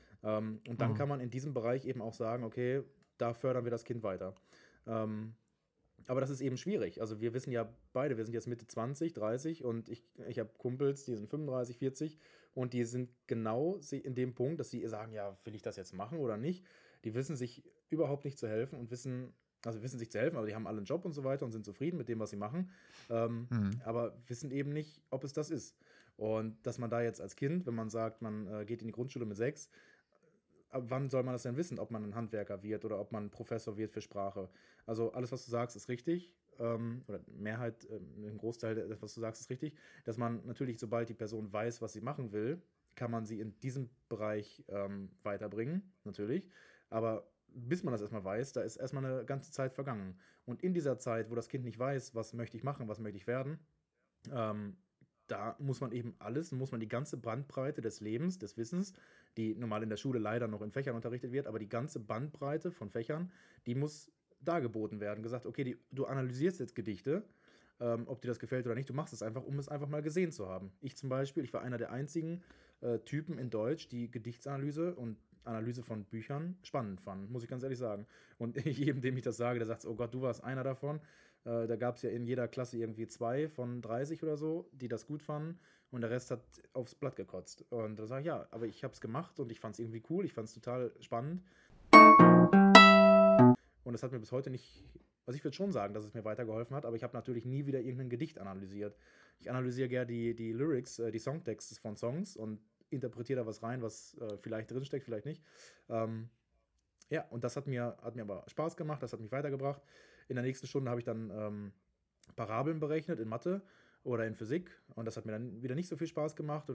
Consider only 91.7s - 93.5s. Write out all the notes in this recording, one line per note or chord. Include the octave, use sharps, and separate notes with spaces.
A3 D#4 E4 C#6
A#2 F3 D#4
G3
E5 B5
B2